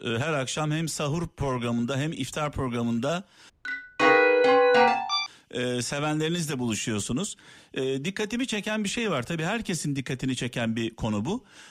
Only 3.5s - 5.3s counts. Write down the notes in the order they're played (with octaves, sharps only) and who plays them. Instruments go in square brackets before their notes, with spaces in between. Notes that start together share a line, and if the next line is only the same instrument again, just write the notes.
[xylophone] F#6 B6
[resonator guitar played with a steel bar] D#4 G#4 A#4 [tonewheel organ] B4 [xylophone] F5 G5 C#6
[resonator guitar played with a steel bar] C#4 [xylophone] G5 C6
[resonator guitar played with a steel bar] A#3 [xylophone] F#5 G5 A#5
[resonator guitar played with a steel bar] A5
[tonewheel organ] D6